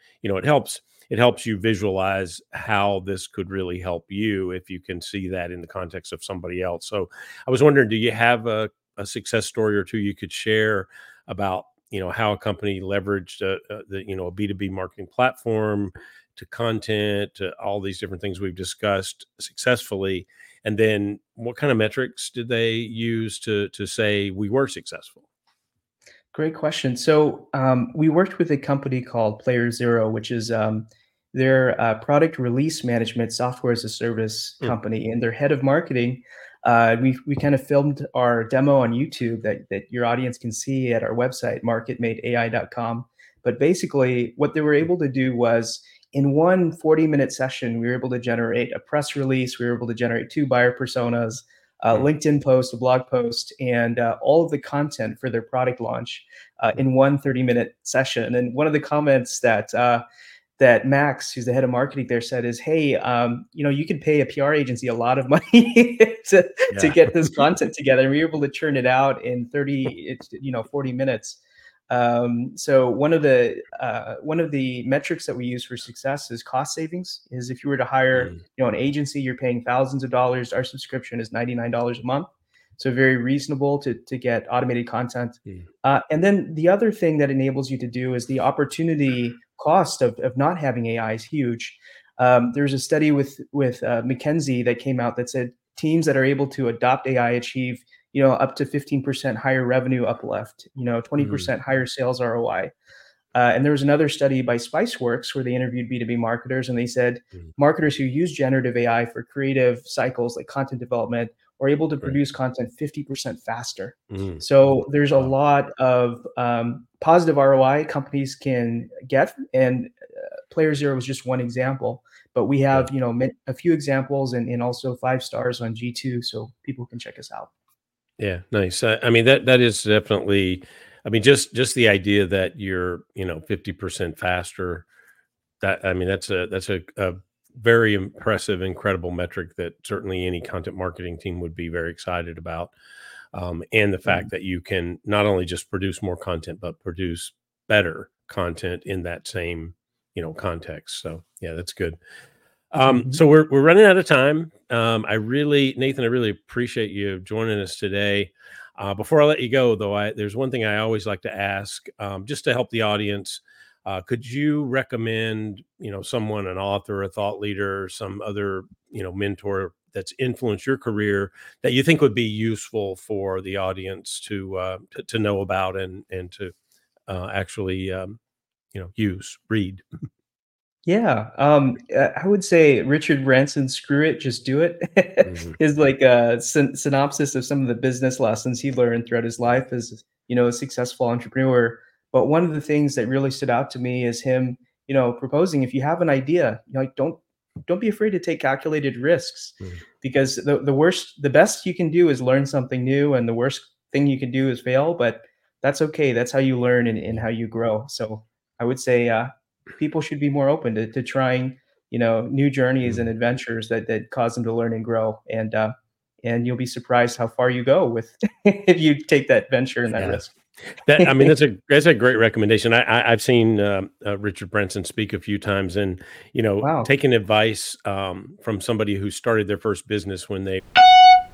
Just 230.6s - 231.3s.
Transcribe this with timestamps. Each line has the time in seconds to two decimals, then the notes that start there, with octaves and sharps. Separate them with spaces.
230.77 F#5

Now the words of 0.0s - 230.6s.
you know, it helps it helps you visualize how this could really help you if you can see that in the context of somebody else. So, I was wondering, do you have a, a success story or two you could share about, you know, how a company leveraged a, a, the, you know, a B two B marketing platform to content to all these different things we've discussed successfully and then what kind of metrics did they use to to say we were successful Great question. So um, we worked with a company called Player Zero, which is um, their uh, product release management software as a service Hmm, company, and their head of marketing. Uh, we we kind of filmed our demo on YouTube that that your audience can see at our website marketmateai.com. But basically, what they were able to do was in one 40 minute session, we were able to generate a press release. We were able to generate two buyer personas, a hmm, LinkedIn post, a blog post, and uh, all of the content for their product launch uh, hmm, in one 30 minute session. And one of the comments that uh, that Max, who's the head of marketing there, said is, "Hey, um, you know, you could pay a PR agency a lot of money to to get this content together, and we were able to churn it out in 30, it's you know, 40 minutes." Um, so one of the uh, one of the metrics that we use for success is cost savings. Is if you were to hire, Mm, you know, an agency, you're paying thousands of dollars. Our subscription is ninety nine dollars a month, so very reasonable to to get automated content. mm, Uh, and then the other thing that enables you to do is the opportunity cost of, of not having AI is huge. Um, there's a study with with uh, McKinsey that came out that said teams that are able to adopt AI achieve you know up to 15% higher revenue uplift, you know mm, 20% higher sales ROI. Uh, and there was another study by Spiceworks where they interviewed B2B marketers and they said mm, marketers who use generative AI for creative cycles like content development are able to right produce content 50% faster. mm, So there's a lot of um, positive ROI companies can get, and uh, Player Zero was just one example. But we have, you know, a few examples and, and also five stars on G2, so people can check us out. Yeah, nice. I, I mean that that is definitely I mean, just just the idea that you're, you know, 50% faster, that I mean, that's a that's a, a very impressive, incredible metric that certainly any content marketing team would be very excited about. Um, and the fact Mhm. that you can not only just produce more content, but produce better content in that same, you know, context. So yeah, that's good. Um, Mhm. so we're we're running out of time. Um, I really, Nathan, I really appreciate you joining us today. Uh, before I let you go, though, I there's one thing I always like to ask, um, just to help the audience. Uh, could you recommend, you know, someone, an author, a thought leader, some other, you know, mentor that's influenced your career that you think would be useful for the audience to uh, to, to know about and and to uh, actually, um, you know, use, read? Yeah, um, uh, I would say Richard Branson's "Screw It, Just Do It" Mhm. is like a syn synopsis of some of the business lessons he learned throughout his life as, you know, a successful entrepreneur. But one of the things that really stood out to me is him, you know, proposing if you have an idea, you know, like don't don't be afraid to take calculated risks Mhm. because the the worst the best you can do is learn something new and the worst thing you can do is fail, but that's okay. That's how you learn and, and how you grow. So I would say uh, people should be more open to, to trying you know new journeys and Mhm. adventures that that cause them to learn and grow and uh and you'll be surprised how far you go with if you take that venture and that Yeah. risk That I mean, that's a that's a great recommendation. I, I I've seen um, uh, Richard Branson speak a few times, and you know, wow taking advice um, from somebody who started their first business when they